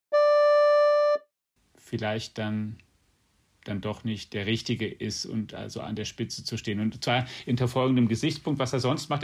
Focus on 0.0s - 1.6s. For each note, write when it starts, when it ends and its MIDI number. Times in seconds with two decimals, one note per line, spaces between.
0.13 1.15 74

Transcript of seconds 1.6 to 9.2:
vielleicht dann dann doch nicht der Richtige ist und also an der Spitze zu stehen. Und zwar hinter folgendem Gesichtspunkt, was er sonst macht.